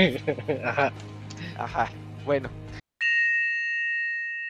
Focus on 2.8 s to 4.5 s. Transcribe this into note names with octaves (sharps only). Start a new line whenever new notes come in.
A#6 E7 F7